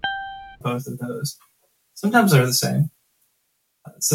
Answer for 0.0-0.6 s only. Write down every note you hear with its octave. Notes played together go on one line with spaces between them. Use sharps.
G5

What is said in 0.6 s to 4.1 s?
both of those. Sometimes they're the same. So